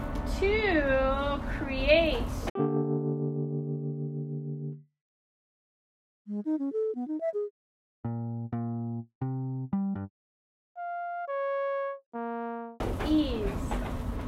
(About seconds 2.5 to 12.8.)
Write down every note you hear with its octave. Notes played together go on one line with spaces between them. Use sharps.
D3 A#3 G4
G#3
D#4
C#4
A4
B3
D#4
E5
G#4
A#2
A#2
C3
G3
G2
F5
C#5
A#3